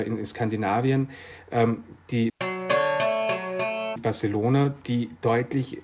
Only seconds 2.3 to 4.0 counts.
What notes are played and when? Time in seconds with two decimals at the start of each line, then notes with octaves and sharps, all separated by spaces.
2.41 F#3
2.70 D3 C#5
3.00 A3
3.29 F#3
3.59 A3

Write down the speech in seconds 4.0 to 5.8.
Barcelona, die deutlich